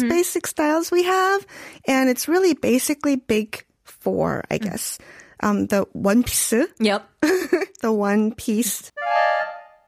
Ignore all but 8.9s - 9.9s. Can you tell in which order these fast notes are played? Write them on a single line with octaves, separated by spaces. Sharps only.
D5 F5 G#5 A5 D#5